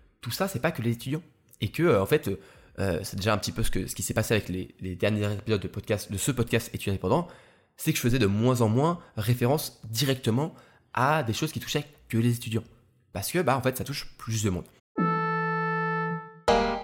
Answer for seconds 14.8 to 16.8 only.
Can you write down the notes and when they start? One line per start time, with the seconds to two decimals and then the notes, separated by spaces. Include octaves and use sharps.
14.98 E3 A4
16.48 D1 G3 G#3 A#3